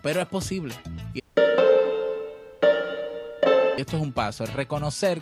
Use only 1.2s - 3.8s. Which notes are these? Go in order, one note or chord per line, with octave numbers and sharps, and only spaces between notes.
A#4 D5
A4 C5
A#4 D5
D5
A4 C5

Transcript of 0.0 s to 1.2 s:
pero es posible. Y